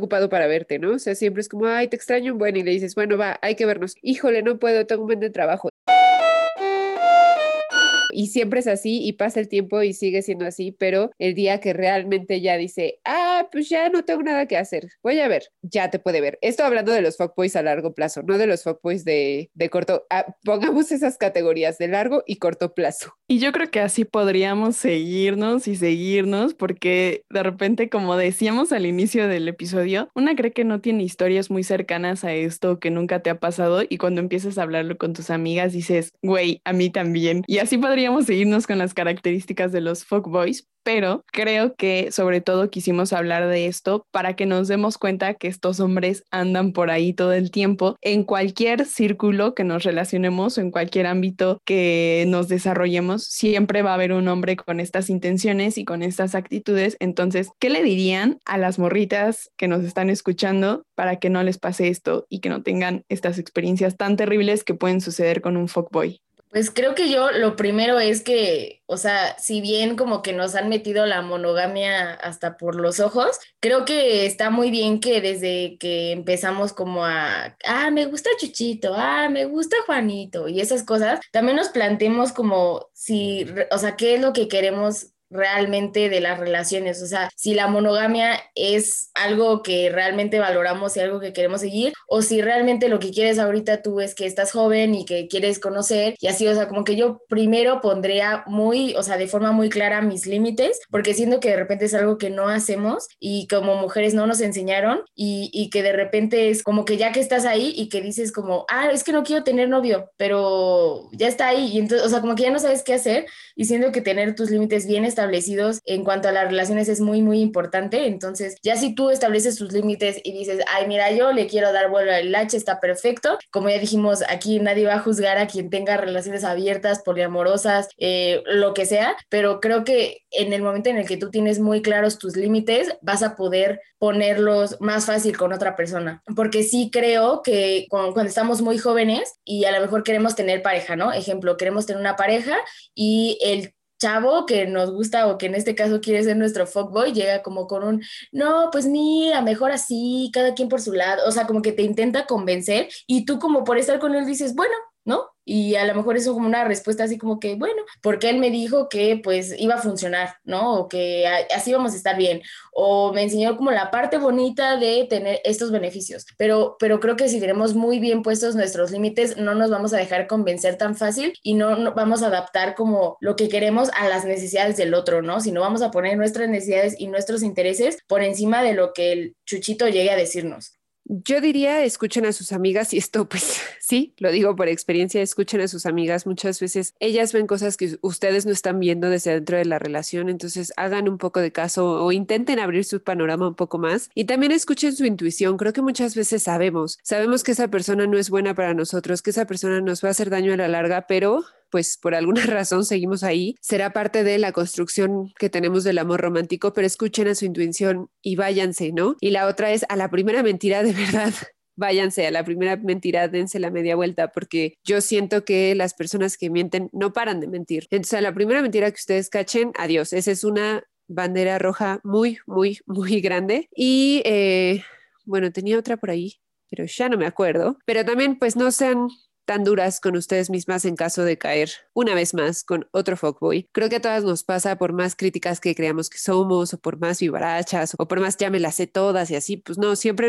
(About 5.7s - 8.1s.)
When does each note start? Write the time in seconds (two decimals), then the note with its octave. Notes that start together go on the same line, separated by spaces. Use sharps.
5.88 F#5
6.23 E5
6.59 G4
6.99 F5
7.39 D#5
7.72 F#6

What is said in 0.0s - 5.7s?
ocupado para verte, ¿no? O sea, siempre es como, ay, te extraño un buen y le dices, bueno, va, hay que vernos. Híjole, no puedo, tengo un buen de trabajo.